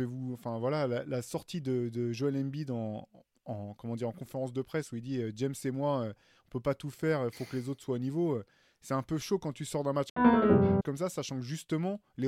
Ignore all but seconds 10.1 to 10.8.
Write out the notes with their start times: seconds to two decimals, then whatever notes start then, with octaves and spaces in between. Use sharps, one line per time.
10.16 B3
10.24 A#3
10.33 A3
10.42 G#3
10.49 G1 F2 C3 G3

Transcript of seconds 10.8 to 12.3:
comme ça, sachant que justement les